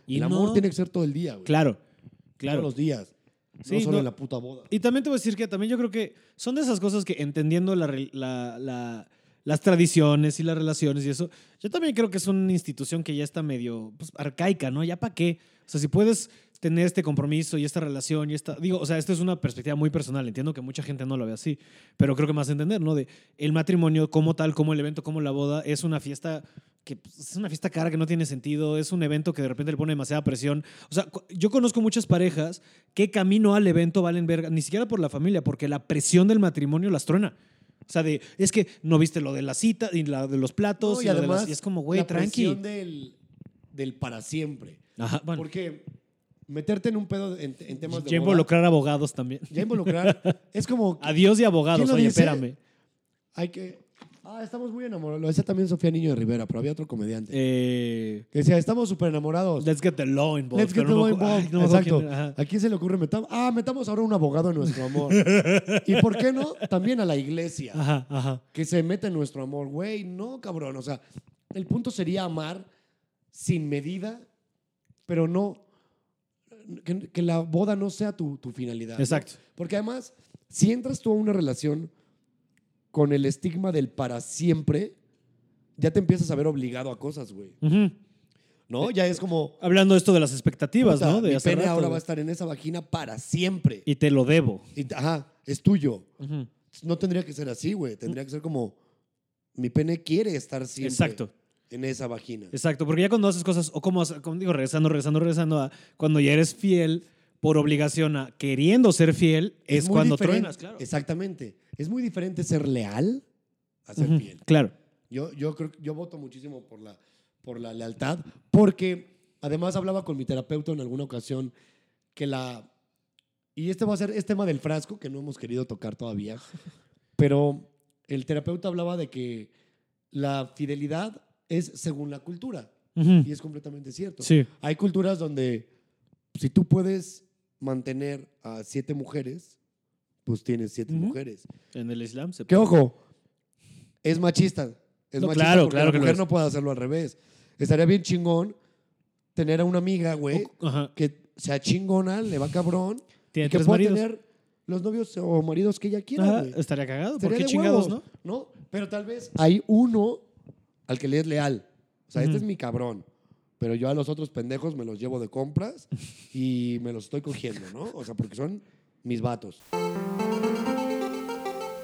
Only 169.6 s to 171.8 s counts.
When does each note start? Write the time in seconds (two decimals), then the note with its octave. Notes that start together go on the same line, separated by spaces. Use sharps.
169.73 F3 A4
169.95 G3
170.19 A3 A4
170.32 A#4
170.43 A#3 A4
170.55 A#4
170.66 C4 A#4
170.78 A4
170.89 A4
171.01 G4
171.13 A4
171.29 A#4
171.45 G4
171.61 A4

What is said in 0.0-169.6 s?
Y el amor tiene que ser todo el día, güey. Claro, Todos claro. los días. Sí, no solo no- en la puta boda. Y también te voy a decir que también yo creo que son de esas cosas que entendiendo la re- la- la- las tradiciones y las relaciones y eso, yo también creo que es una institución que ya está medio pues, arcaica, ¿no? ¿Ya para qué? O sea, si puedes tener este compromiso y esta relación y esta... Digo, o sea, esto es una perspectiva muy personal, entiendo que mucha gente no lo ve así, pero creo que más entender, ¿no? De el matrimonio como tal, como el evento, como la boda, es una fiesta que pues, es una fiesta cara que no tiene sentido, es un evento que de repente le pone demasiada presión. O sea, yo conozco muchas parejas que camino al evento valen verga, ni siquiera por la familia, porque la presión del matrimonio las truena. O sea, de, es que no viste lo de la cita y la de los platos No, y, y lo de además, las- y es como, güey, la tranqui. presión del, del para siempre. Ajá, bueno, Porque meterte en un pedo en, en temas de ya boda, involucrar abogados también. ya involucrar, es como Adiós y abogados, ¿Quién lo oye, espérame. hay que ah, estamos muy enamorados. Lo decía también Sofía Niño de Rivera, pero había otro comediante Eh, que decía, "Estamos súper enamorados." let's get the law involved. Let's get the no law involved. ay, no Exacto. quién. ¿A quién se le ocurre meter? Ah, metamos ahora un abogado en nuestro amor. ¿Y por qué no? También a la iglesia. Ajá, ajá. Que se mete en nuestro amor. Güey, no, cabrón. O sea, el punto sería amar sin medida, pero no. Que, que la boda no sea tu, tu finalidad. ¿no? Exacto. Porque además, si entras tú a una relación con el estigma del para siempre, ya te empiezas a ver obligado a cosas, güey. ¿No? Ya es como. Hablando esto de las expectativas, puta, ¿no? De mi hace pene rato, ahora güey. va a estar en esa vagina para siempre. Y te lo debo. Y- ajá, es tuyo. No tendría que ser así, güey. Tendría que ser como. Mi pene quiere estar siempre Exacto. en esa vagina. Exacto, porque ya cuando haces cosas, o como, como digo, regresando, regresando, regresando a cuando ya eres fiel por obligación a queriendo ser fiel, es, muy cuando diferente- truenas, claro. Exactamente. Es muy diferente ser leal a ser Ujú, fiel. Claro. Yo, yo creo yo voto muchísimo por la, por la lealtad, porque además hablaba con mi terapeuta en alguna ocasión que la. Y este va a ser es tema del frasco que no hemos querido tocar todavía, pero el terapeuta hablaba de que la fidelidad es según la cultura, y es completamente cierto. Sí. Hay culturas donde si tú puedes mantener a siete mujeres, pues tienes siete mujeres. En el Islam se Que ojo, es machista. Es No, machista claro, porque claro la mujer no puede hacerlo al revés. Estaría bien chingón tener a una amiga, güey, que sea chingona, le va cabrón, Tiene y que tres pueda maridos. tener los novios o maridos que ella quiera, Ajá, güey. estaría cagado. ¿Por Estaría qué de chingados, huevos, no? ¿no? Pero tal vez hay uno al que le es leal. O sea, este es mi cabrón. Pero yo a los otros pendejos me los llevo de compras y me los estoy cogiendo, ¿no? O sea, porque son mis vatos.